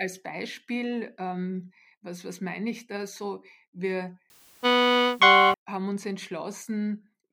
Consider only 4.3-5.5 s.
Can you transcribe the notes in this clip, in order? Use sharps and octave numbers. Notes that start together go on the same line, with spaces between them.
B3
G3 F#5 C6 C#6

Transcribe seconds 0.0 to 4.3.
als Beispiel, ähm, was, was meine ich da so, wir